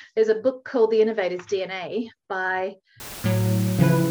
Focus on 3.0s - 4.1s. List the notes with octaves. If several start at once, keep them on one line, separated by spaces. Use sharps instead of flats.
A2 F#3
C#3 E3 F3 E4 B4